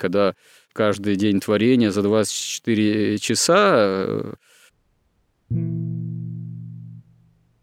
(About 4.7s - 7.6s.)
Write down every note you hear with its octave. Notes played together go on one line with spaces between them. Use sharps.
A#2 E3